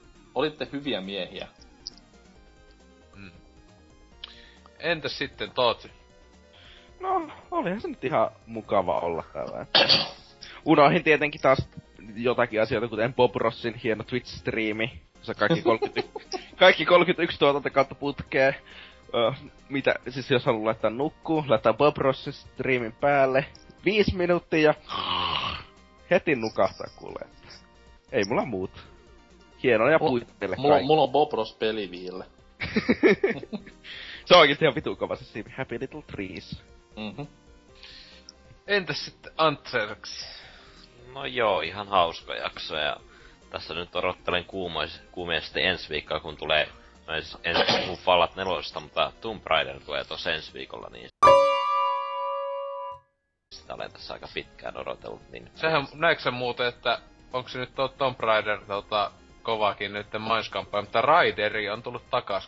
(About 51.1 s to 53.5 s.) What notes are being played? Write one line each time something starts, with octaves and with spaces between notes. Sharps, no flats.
C#5 B5 D6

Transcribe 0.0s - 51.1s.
olitte hyviä miehiä. Mm. Entäs sitten Tootsi? No, olihan se nyt ihan mukava olla täällä. Unohin tietenkin taas jotakin asioita, kuten Bob Rossin hieno Twitch-striimi, jossa kaikki 31, kaikki 31 tuotantokautta putkee. Ö, mitä, siis jos haluaa laittaa nukkuu, laittaa Bob Rossin striimin päälle. Viisi minuuttia ja heti nukahtaa kuulee. Ei mulla muut. Hienoja Mulla- puitteille Mulla, kaikki. mulla on Bob Ross peliviille. se on oikeesti ihan vitun kova se striimi. Happy Little Trees. Mhm. Entäs sitten Antserx? no joo, ihan hauska jakso ja tässä nyt odottelen kuumois, kuumeisesti ensi viikkoa, kun tulee No ei siis ensi puhu Fallout 4, mutta Tomb Raider tulee tuossa ensi viikolla, niin